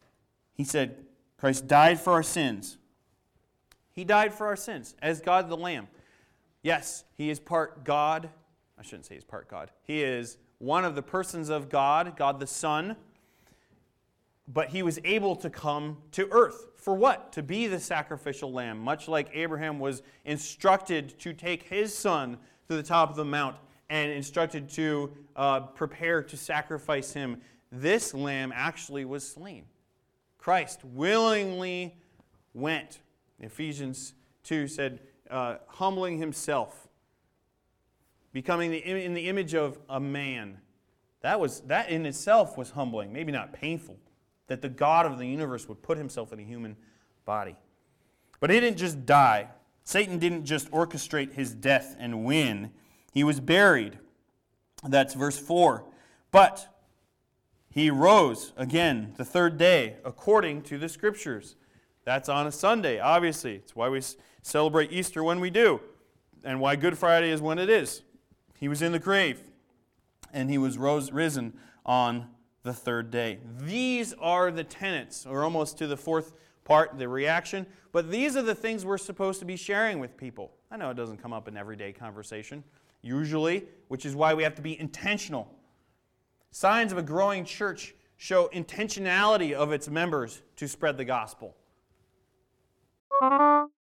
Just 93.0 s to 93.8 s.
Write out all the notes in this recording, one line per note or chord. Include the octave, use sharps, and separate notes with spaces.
C#5
C4
C#4
D4